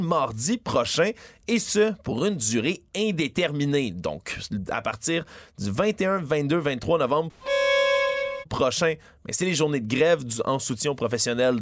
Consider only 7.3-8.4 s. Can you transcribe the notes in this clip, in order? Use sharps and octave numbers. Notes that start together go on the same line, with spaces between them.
C5 C#5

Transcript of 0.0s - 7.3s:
mardi prochain et ce pour une durée indéterminée. Donc à partir du 21, 22, 23 novembre